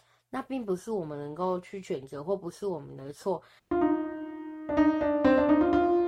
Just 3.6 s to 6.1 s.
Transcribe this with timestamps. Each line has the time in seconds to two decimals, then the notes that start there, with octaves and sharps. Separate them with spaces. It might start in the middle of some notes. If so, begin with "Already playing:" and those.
3.71 F4
3.81 D#4
4.69 D4
4.77 D#4
5.01 D4
5.24 C4
5.37 D4
5.49 D#4
5.61 F4
5.73 F4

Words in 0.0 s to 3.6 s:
那并不是我们能够去选择，或不是我们的错，